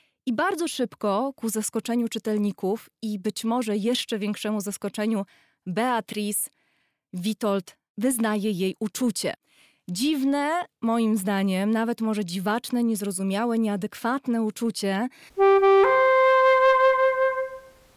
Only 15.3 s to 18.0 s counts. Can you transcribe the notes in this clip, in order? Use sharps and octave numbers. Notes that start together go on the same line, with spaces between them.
G4
G4
C5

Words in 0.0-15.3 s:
I bardzo szybko, ku zaskoczeniu czytelników i być może jeszcze większemu zaskoczeniu Beatrice, Witold wyznaje jej uczucie. Dziwne, moim zdaniem, nawet może dziwaczne, niezrozumiałe, nieadekwatne uczucie,